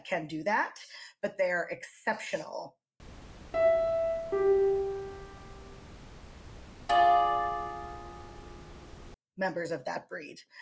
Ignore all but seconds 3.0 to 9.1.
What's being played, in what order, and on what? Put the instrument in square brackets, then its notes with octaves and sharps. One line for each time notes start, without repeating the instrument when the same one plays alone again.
[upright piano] E5
G4
[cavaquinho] F4 G#4 D5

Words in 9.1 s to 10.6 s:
members of that breed.